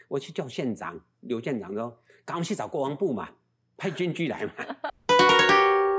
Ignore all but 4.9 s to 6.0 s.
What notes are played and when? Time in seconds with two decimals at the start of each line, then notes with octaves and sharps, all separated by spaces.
5.09 B4
5.19 F#4
5.29 A#4
5.39 C#5
5.49 G4